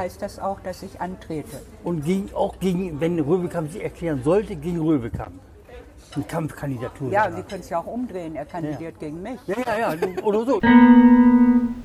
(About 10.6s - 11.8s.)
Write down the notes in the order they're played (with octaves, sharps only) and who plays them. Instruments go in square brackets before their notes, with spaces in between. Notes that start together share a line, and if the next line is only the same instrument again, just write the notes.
[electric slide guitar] A#3 B3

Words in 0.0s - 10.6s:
heißt das auch, dass ich antrete. Und gegen, auch gegen, wenn Röbekamp sich erklären sollte, gegen Röbekamp. Eine Kampfkandidatur. Ja. Sie können es ja auch umdrehen, er kandidiert gegen mich. ja, ja, ja, oder so.